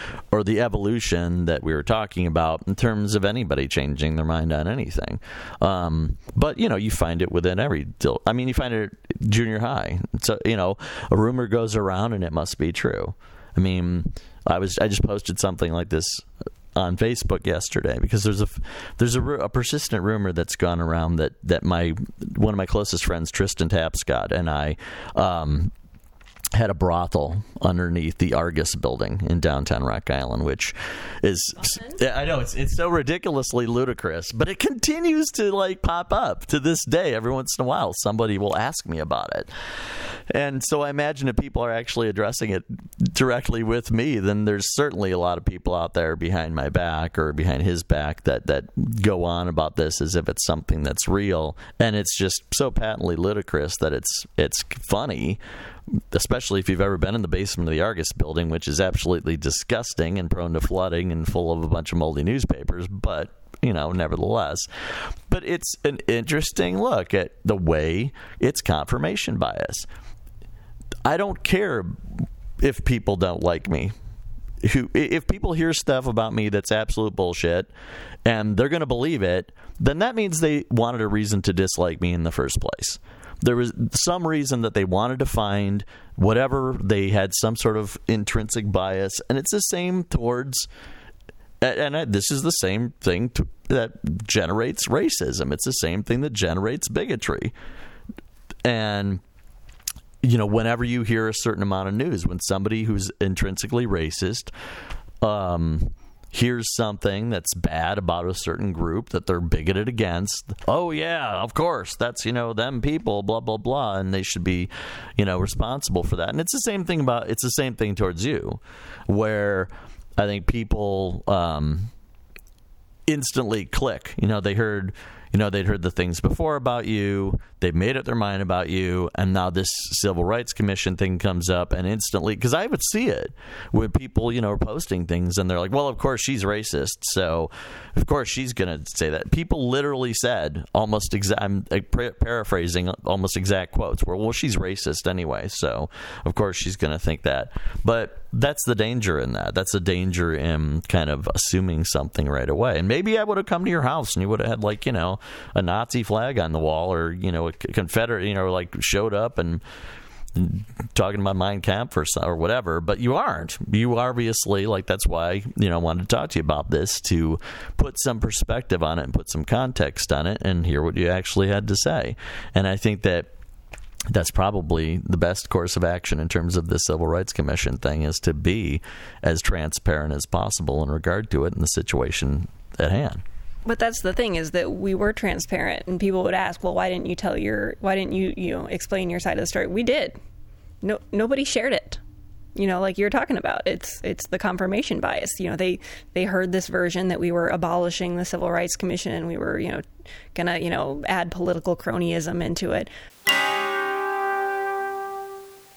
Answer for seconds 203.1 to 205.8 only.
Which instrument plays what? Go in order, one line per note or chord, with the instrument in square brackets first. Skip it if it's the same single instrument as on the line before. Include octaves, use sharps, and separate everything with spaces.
[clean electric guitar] G#3 C#4 D#4 [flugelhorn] G4 [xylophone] B6 F7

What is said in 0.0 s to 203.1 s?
or the evolution that we were talking about in terms of anybody changing their mind on anything. Um, but you know, you find it within every. I mean, you find it junior high. So you know, a rumor goes around and it must be true. I mean, I was I just posted something like this on Facebook yesterday because there's a there's a, a, persistent rumor that's gone around that that my one of my closest friends Tristan Tapscott and I um, had a brothel underneath the Argus building in downtown Rock Island, which is I know it's it's so ridiculously ludicrous, but it continues to like pop up to this day. Every once in a while, somebody will ask me about it, and so I imagine if people are actually addressing it directly with me, then there's certainly a lot of people out there behind my back or behind his back that that go on about this as if it's something that's real, and it's just so patently ludicrous that it's it's funny especially if you've ever been in the basement of the Argus building, which is absolutely disgusting and prone to flooding and full of a bunch of moldy newspapers, but you know, nevertheless. But it's an interesting look at the way it's confirmation bias. I don't care if people don't like me. Who, if people hear stuff about me that's absolute bullshit and they're going to believe it, then that means they wanted a reason to dislike me in the first place there was some reason that they wanted to find whatever they had some sort of intrinsic bias, and it's the same towards. And I, this is the same thing to, that generates racism. It's the same thing that generates bigotry. And you know, whenever you hear a certain amount of news, when somebody who's intrinsically racist um, hears something that's bad about a certain group that they're bigoted against, oh yeah, of course, that's you know them people, blah blah blah, and they should be, you know, responsible for that. And it's the same thing about it's the same thing towards you, where I think people um, instantly click. You know, they heard you know they'd heard the things before about you. They've made up their mind about you. And now this civil rights commission thing comes up and instantly because i would see it when people you know are posting things and they're like well of course she's racist. So of course she's going to say that. People literally said almost exact i'm paraphrasing almost exact quotes where well she's racist anyway. So of course she's going to think that. But that's the danger in that. That's the danger in kind of assuming something right away. And maybe i would have come to your house and you would have had like you know a Nazi flag on the wall or you know a Confederate you know like showed up and talking about Mein Kampf or, or whatever, but you aren't. You obviously, like, that's why, you know, I wanted to talk to you about this to put some perspective on it and put some context on it and hear what you actually had to say. And I think that that's probably the best course of action in terms of the Civil Rights Commission thing is to be as transparent as possible in regard to it and the situation at hand. But that's the thing is that we were transparent, and people would ask, "Well, why didn't you tell your? Why didn't you you know explain your side of the story?" We did. No, nobody shared it. You know, like you're talking about, it's it's the confirmation bias. You know, they they heard this version that we were abolishing the Civil Rights Commission and we were you know gonna you know add political cronyism into it.